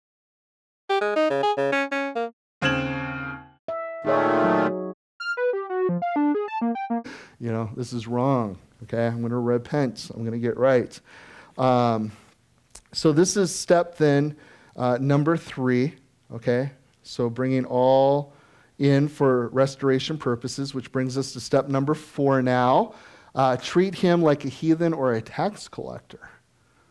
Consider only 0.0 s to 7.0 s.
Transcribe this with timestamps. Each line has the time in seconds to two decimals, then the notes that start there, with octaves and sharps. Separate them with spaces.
0.90 G4
1.02 G#3
1.16 D#4
1.30 C#3
1.43 G#4
1.57 C#3
1.72 C#4
1.92 C#4
2.16 A#3
2.61 D#2 C#3 C4 G#6 E7 F#7
3.68 E5
4.05 A#2 D#3 A3 D#4 G#4 C#5
4.44 F#3
5.20 F6
5.37 B4
5.53 G4
5.70 F#4
5.89 F3
6.02 F5
6.16 D4
6.35 G#4
6.48 A5
6.62 A#3
6.75 G5
6.90 A#3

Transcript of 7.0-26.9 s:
you know, this is wrong. Okay, I'm going to repent. I'm going to get right. Um, so this is step then uh, number three. Okay, so bringing all in for restoration purposes, which brings us to step number four now. Uh, treat him like a heathen or a tax collector.